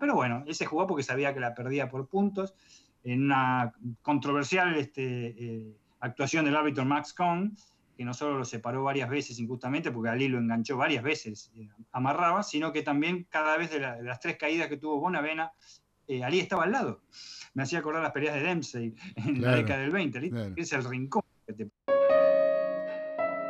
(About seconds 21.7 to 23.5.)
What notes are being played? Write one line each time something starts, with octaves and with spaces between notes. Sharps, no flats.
C#5
D#5
E5